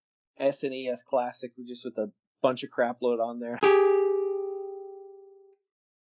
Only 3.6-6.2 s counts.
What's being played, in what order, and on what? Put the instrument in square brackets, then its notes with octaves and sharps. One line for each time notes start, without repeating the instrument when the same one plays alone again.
[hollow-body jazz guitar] G4 G#4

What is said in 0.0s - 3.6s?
SNES Classic just with a bunch of crap load on there.